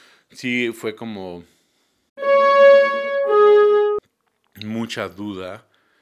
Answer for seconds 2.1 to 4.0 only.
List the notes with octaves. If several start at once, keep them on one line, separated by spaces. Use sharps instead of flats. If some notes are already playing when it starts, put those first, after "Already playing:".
C#5
G#4